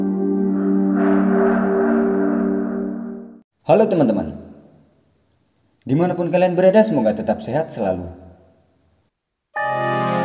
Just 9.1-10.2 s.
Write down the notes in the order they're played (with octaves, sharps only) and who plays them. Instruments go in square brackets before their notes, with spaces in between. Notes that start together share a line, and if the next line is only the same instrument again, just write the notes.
[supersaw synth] C3 F3 G#3 [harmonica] D5 D#5 [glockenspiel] G#5 A6